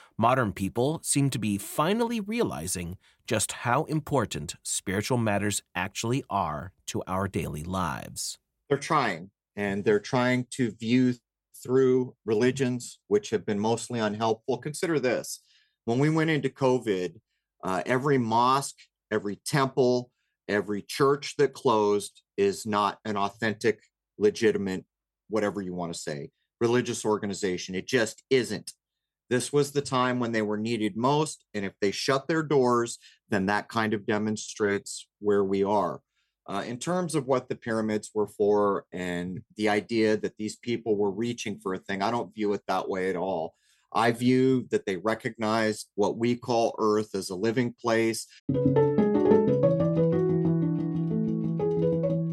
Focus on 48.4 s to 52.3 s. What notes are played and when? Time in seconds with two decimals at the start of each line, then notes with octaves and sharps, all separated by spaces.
48.49 C#3
48.54 B4
48.65 C#3
48.76 A4
48.81 D4
48.98 G#3 G#4
49.14 D4 F#4
49.25 G#4
49.31 G#3 A4
49.47 C#3 B4
49.63 E3 C#5
49.80 E3 D5
49.96 E3 B4
50.12 E3 F#4
50.29 E3
50.45 E3
50.62 D4
50.78 E3
50.95 E3
51.11 A3
51.27 E3
51.44 E3
51.59 E3 G#4
51.77 E3
51.82 B4
51.92 E3
52.03 C#5
52.09 E3